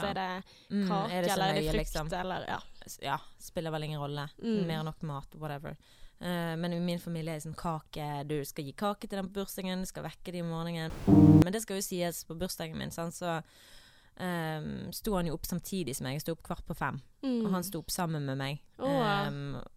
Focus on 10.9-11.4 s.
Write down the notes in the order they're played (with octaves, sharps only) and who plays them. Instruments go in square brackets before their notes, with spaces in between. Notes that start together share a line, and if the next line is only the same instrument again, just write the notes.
[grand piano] G2 D#3